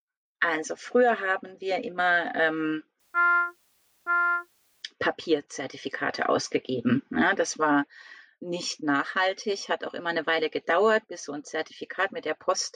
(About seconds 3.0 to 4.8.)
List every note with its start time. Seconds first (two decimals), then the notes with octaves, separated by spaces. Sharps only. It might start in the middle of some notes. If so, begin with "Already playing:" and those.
3.15 F4
4.08 F4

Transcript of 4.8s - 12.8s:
Papierzertifikate ausgegeben. Ja, das war nicht nachhaltig, hat auch immer eine Weile gedauert, bis so ein Zertifikat mit der Post